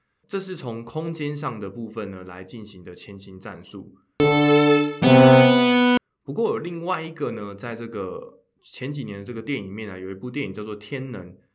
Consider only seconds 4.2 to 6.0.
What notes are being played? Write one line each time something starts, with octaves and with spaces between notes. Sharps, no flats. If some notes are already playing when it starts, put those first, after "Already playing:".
Already playing: D3 A4
C3 B3